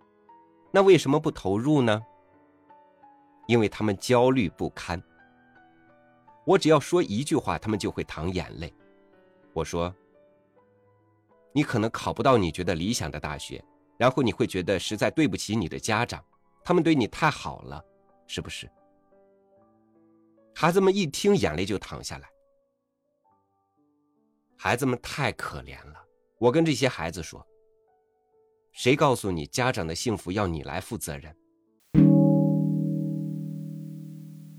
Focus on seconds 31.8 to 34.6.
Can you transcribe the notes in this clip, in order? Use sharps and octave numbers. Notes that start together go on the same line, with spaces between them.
D#3 G3 C#4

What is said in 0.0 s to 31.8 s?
那为什么不投入呢？因为他们焦虑不堪。我只要说一句话，他们就会淌眼泪。我说：“你可能考不到你觉得理想的大学，然后你会觉得实在对不起你的家长，他们对你太好了，是不是？”孩子们一听，眼泪就淌下来。孩子们太可怜了，我跟这些孩子说：“谁告诉你家长的幸福要你来负责任？”